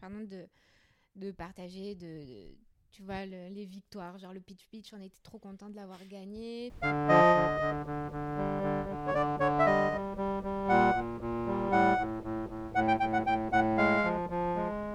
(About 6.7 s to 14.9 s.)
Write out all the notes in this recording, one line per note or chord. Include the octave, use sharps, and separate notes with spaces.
D3 F5
F3 D#5
D3
D3
D3
D3
G3
D3
D3
C#5
D3 D5
D3 C#5
E5
G3 D#5
G3
G3
G3
A#2 F#5
A#2
A#2
G3
A2 F#5
A2
A2
A2
A2 F#5
G5
A2 G5
F#5
A2 G5
A2 F#5
G#3 F5
F3
F3
G#3